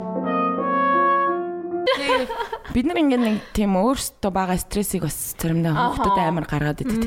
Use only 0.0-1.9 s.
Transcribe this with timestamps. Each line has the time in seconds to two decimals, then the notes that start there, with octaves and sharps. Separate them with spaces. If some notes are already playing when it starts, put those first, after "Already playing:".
Already playing: F#3 A3
0.15 C4
0.24 A#3 D#5
0.58 C4 C#5
0.93 F4
1.27 F4
1.61 F4
1.71 F4